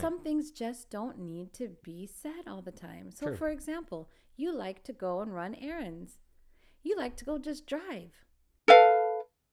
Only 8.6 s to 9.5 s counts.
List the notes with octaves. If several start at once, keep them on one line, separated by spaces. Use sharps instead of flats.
A4 B4 F5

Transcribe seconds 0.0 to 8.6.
some things just don't need to be said all the time. So, True. for example, you like to go and run errands. You like to go just drive.